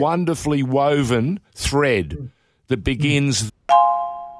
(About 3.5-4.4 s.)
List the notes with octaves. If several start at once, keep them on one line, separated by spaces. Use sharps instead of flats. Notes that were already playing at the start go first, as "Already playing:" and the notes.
F5 G#5 C6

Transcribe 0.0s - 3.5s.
wonderfully woven thread mm. that begins mm.